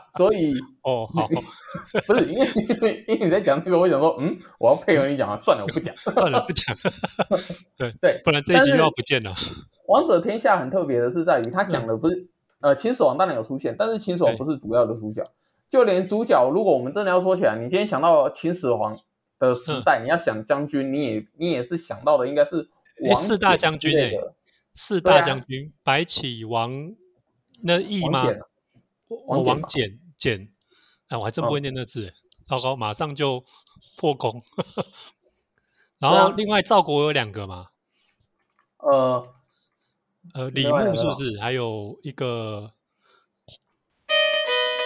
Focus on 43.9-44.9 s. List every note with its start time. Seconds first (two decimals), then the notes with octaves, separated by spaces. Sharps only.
44.09 D5 D#5
44.46 B4 D#5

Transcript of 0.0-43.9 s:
所以哦，好，不是因为因为你在讲这个，我想说，嗯，我要配合你讲啊，算了，我不讲，算了，不讲。对对，不然这一集又要不见了。王者天下很特别的是在于，他讲的不是。呃，秦始皇当然有出现，但是秦始皇不是主要的主角。就连主角，如果我们真的要说起来，你今天想到秦始皇的时代，你要想将军，你也你也是想到的应该是四大将军诶，四大将军白起、王那义吗？王王翦翦，哎，我还真不会念那字，糟糕，马上就破功。然后另外赵国有两个嘛？呃。呃，李牧是不是还有一个？